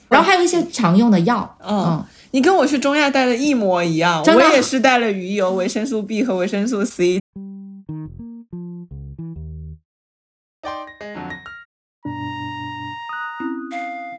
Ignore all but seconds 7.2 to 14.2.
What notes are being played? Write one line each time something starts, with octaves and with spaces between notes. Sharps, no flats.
G3
D#3
F1
A#3
F3
C#2
E3
D#2
D#4 D5 G5 C6
A#6
G#3
F2 D3 F#3
A#6
F6
G2 B2 D4 A#5
D#6 F#6
C4 C#4 E4
F5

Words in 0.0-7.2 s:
然后还有一些常用的药，嗯。你跟我去中亚带的一模一样，我也是带了鱼油、维生素 B 和维生素 C。